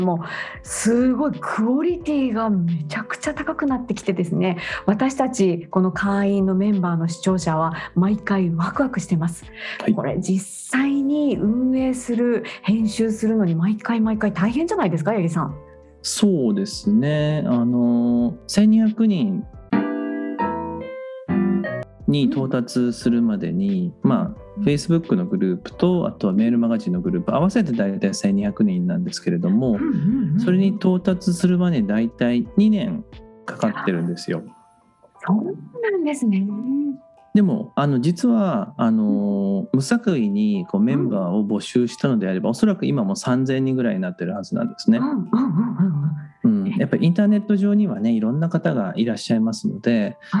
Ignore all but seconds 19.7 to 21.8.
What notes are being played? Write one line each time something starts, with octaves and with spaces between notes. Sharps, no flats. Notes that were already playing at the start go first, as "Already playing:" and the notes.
A#3 D4 E4 G4 B4
E2 A3 E4 B4 A#5
C5
E2 F3 G3 B3 F4
B1 C#5 D#5